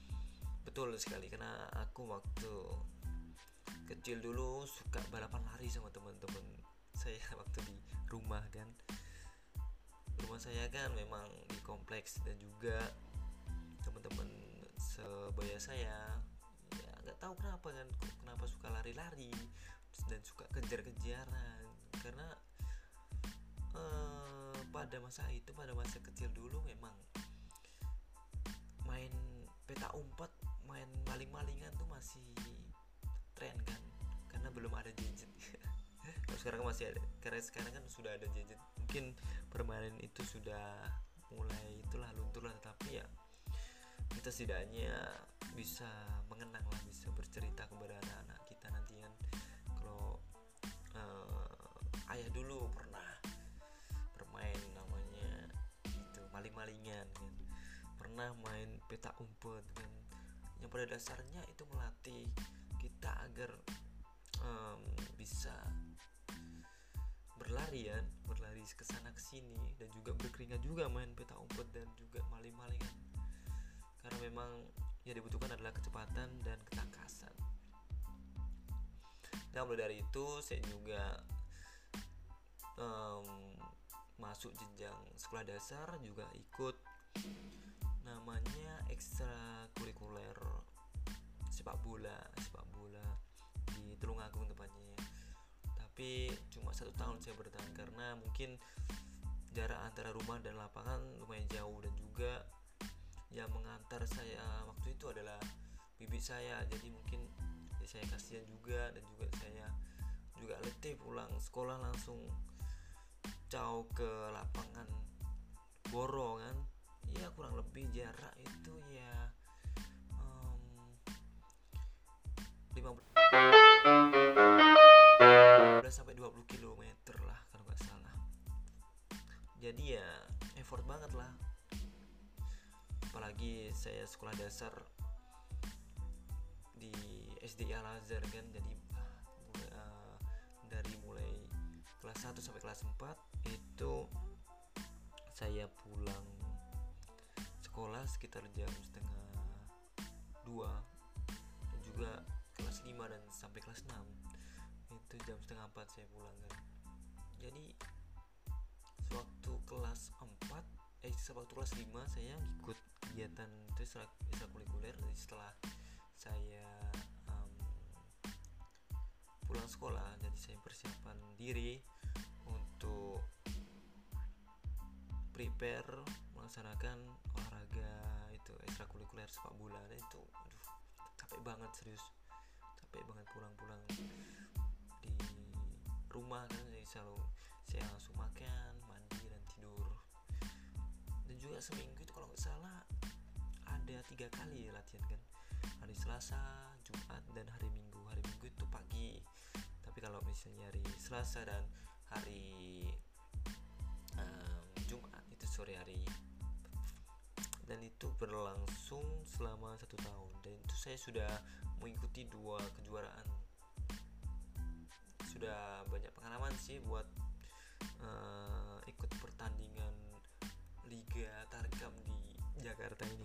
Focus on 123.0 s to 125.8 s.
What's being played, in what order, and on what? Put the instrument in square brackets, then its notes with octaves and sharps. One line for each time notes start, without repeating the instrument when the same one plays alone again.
[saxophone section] E5
C3
A4
D3
C#3
G#2
D#4
D#5
B2
A#2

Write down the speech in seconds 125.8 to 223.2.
sampai 20 km lah kalau nggak salah. Jadi ya effort banget lah. Apalagi saya sekolah dasar di SD Al Azhar kan? Jadi uh, dari mulai kelas 1 sampai kelas 4 itu saya pulang sekolah sekitar jam setengah dua dan juga kelas 5 dan sampai kelas 6 itu jam setengah empat saya pulang kan. Jadi sewaktu kelas 4 eh sewaktu kelas 5 saya ikut kegiatan itu ekstrakurikuler. Setelah saya um, pulang sekolah jadi saya persiapan diri untuk prepare melaksanakan olahraga itu ekstrakurikuler sepak bola dan itu aduh capek banget serius. Capek banget pulang-pulang di rumah kan jadi selalu saya langsung makan mandi dan tidur. Dan juga seminggu itu kalau nggak salah ada tiga kali latihan kan. Hari Selasa Jumat dan hari Minggu. Hari Minggu itu pagi. Tapi kalau misalnya hari Selasa dan hari um, Jumat sore hari dan itu berlangsung selama satu tahun dan itu saya sudah mengikuti dua kejuaraan sudah banyak pengalaman sih buat uh, ikut pertandingan Liga Tarkam di Jakarta ini